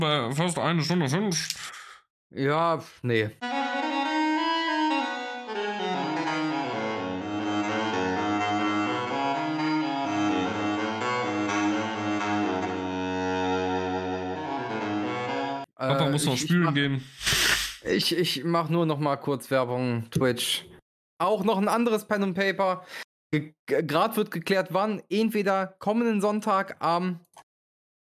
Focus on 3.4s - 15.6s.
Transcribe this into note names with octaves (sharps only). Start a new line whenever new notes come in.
B3
C#4
B3
C#4
D#4
C#4
D#4
E4
D#4
C#4
B3
A3
G#3
F#3
C#3
D#3
E3
D#3
C#3
B2
A2
F#2
G#2
A2
G#2
G#2
A2
F#2
G#2
G#2
A2
G#2
B2
B2
C#3
D#3
D#3
C#3
G#2
F#2
A2
G#2
A2
B2
G#2
G#2
A2
G#2
G#2
F#2
G#2
F#2
D#3
C#3
B2
A2
G#2
B2
C#3